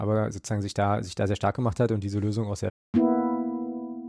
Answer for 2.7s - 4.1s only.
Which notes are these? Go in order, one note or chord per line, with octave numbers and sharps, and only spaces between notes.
A#3 B3 E4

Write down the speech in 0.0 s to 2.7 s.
aber sozusagen sich da, sich da sehr stark gemacht hat und diese Lösung auch sehr